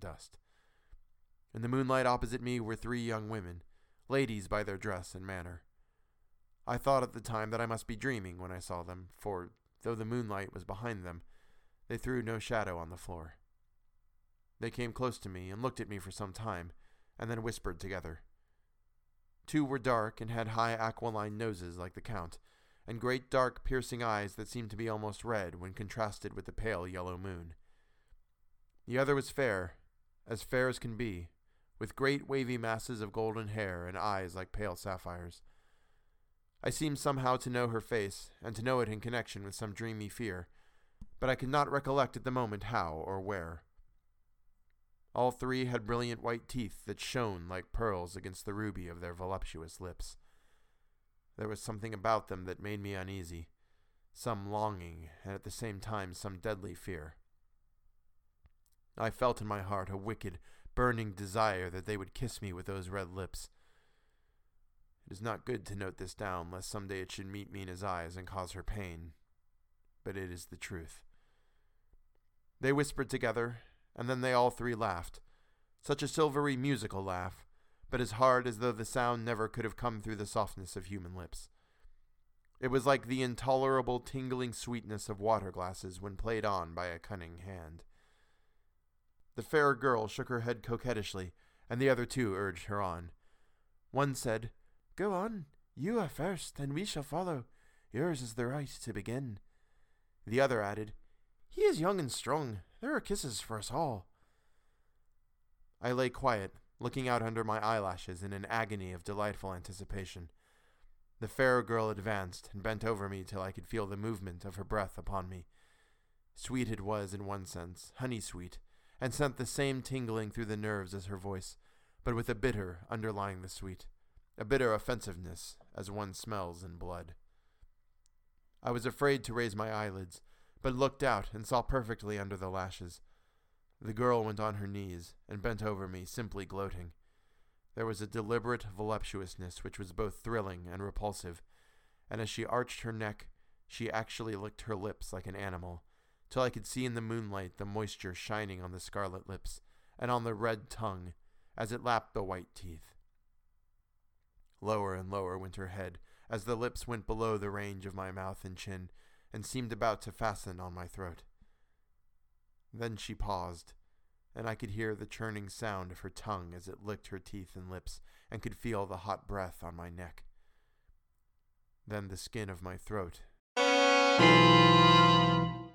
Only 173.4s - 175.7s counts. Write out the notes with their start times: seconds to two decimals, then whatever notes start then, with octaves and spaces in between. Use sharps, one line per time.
173.57 B3 C#4
174.18 B1 E3 F3 F4 B5 C7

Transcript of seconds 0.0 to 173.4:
dust. In the moonlight opposite me were three young women, ladies by their dress and manner. I thought at the time that I must be dreaming when I saw them, for, though the moonlight was behind them, they threw no shadow on the floor. They came close to me and looked at me for some time, and then whispered together. Two were dark and had high aquiline noses like the Count, and great dark piercing eyes that seemed to be almost red when contrasted with the pale yellow moon. The other was fair, as fair as can be, with great wavy masses of golden hair and eyes like pale sapphires. I seemed somehow to know her face, and to know it in connection with some dreamy fear, but I could not recollect at the moment how or where. All three had brilliant white teeth that shone like pearls against the ruby of their voluptuous lips. There was something about them that made me uneasy, some longing, and at the same time some deadly fear. I felt in my heart a wicked, burning desire that they would kiss me with those red lips. It is not good to note this down, lest some day it should meet Mina's eyes and cause her pain, but it is the truth. They whispered together, and then they all three laughed, such a silvery musical laugh, but as hard as though the sound never could have come through the softness of human lips. It was like the intolerable tingling sweetness of water glasses when played on by a cunning hand. The fair girl shook her head coquettishly, and the other two urged her on. One said, Go on, you are first, and we shall follow. Yours is the right to begin. The other added, He is young and strong. There are kisses for us all. I lay quiet, looking out under my eyelashes in an agony of delightful anticipation. The fair girl advanced and bent over me till I could feel the movement of her breath upon me. Sweet it was in one sense, honey sweet, and sent the same tingling through the nerves as her voice, but with a bitter underlying the sweet, a bitter offensiveness, as one smells in blood. I was afraid to raise my eyelids, but looked out and saw perfectly under the lashes. The girl went on her knees and bent over me, simply gloating. There was a deliberate voluptuousness which was both thrilling and repulsive, and as she arched her neck, she actually licked her lips like an animal, till I could see in the moonlight the moisture shining on the scarlet lips and on the red tongue as it lapped the white teeth. Lower and lower went her head as the lips went below the range of my mouth and chin and seemed about to fasten on my throat. Then she paused, and I could hear the churning sound of her tongue as it licked her teeth and lips and could feel the hot breath on my neck. Then the skin of my throat